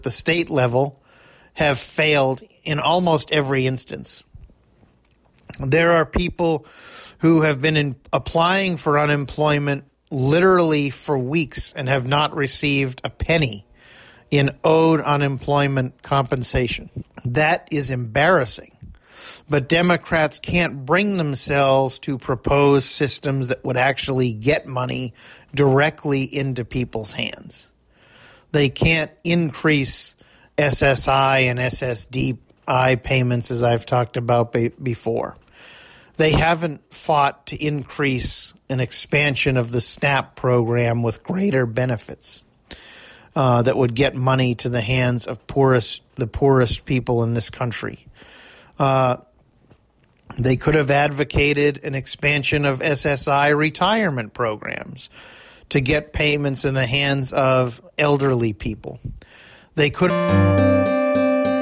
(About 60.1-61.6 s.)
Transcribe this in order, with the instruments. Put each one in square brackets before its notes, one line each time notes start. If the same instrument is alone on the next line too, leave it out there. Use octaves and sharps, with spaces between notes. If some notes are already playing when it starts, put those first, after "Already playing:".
Already playing: [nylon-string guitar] F3 [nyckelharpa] D5
[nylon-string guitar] G2
C4
C4
C4
C4